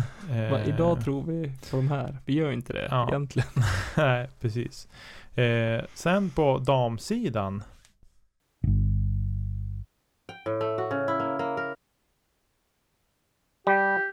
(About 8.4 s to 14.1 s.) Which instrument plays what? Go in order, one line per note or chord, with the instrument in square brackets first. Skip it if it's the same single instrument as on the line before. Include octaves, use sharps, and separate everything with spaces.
[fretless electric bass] D1 G1
[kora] G5
A2
A3
F#4
C#3
E4
A#3
A#3
A#4
[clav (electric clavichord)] G3 [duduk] G4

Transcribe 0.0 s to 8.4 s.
Va, Eh, idag tror vi på de här. Vi gör inte det Ja. egentligen. Nej, precis. Eh, sen på damsidan.